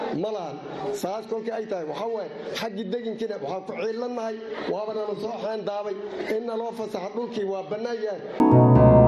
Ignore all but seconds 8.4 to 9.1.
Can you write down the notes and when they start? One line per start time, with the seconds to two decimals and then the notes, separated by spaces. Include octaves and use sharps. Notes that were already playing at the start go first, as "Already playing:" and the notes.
Already playing: F#3 A3 B3 C#4 D#4
8.51 B2
8.75 C#2